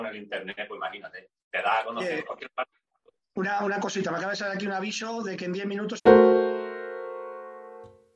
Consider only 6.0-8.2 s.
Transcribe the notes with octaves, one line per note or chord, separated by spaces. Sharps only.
A3 F#4 A#4 C5